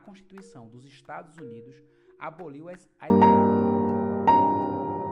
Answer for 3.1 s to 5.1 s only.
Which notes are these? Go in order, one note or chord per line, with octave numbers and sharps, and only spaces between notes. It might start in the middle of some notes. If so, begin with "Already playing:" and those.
Already playing: G2 G3 A#3 A#5
A#5
A#5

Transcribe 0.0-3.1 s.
Constituição dos Estados Unidos aboliu a